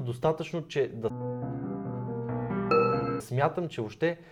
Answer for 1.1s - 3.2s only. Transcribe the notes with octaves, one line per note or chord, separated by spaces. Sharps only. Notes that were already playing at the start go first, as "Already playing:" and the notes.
Already playing: B2
B3
C#2
G3
B2
A#3
B1
G3
B2 A#4
C#2